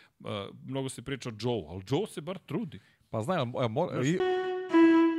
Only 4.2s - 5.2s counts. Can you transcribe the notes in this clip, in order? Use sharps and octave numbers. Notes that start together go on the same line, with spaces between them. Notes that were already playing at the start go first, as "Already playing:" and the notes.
Already playing: F#4
E4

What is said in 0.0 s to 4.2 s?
a, mnogo se priča o Joe, ali Joe se bar trudi. Pa znam, a, mora,